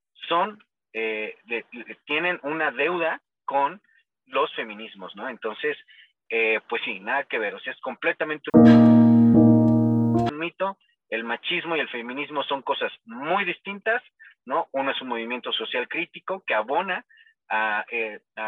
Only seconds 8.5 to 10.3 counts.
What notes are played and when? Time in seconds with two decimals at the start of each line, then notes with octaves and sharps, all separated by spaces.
8.54 A#2 A#3 D#4
9.34 A#2 A#3 D#4
10.14 F4